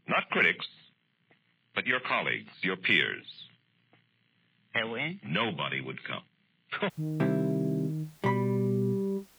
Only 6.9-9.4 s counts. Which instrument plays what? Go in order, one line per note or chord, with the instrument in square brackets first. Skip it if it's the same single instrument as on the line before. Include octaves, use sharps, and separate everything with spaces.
[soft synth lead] D#3
[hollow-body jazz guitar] C3 G3 E4
[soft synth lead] B2 [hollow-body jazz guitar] G3 B5